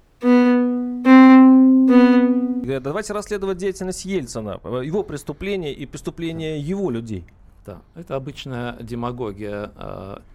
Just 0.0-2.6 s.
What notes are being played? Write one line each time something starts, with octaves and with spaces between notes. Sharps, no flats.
B3
C4
B3